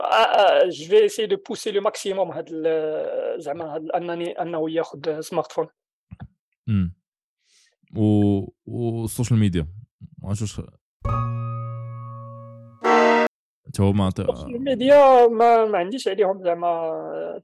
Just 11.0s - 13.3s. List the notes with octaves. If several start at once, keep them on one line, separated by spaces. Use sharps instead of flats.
A#2 C#5 D#6
A#3 D#4 F#4 A4 C5 E5 F5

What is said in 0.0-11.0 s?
je vais essayer de pousser le maximum هاد زعما هاد أنني أنه ياخذ سمارت فون و والسوشيال ميديا واش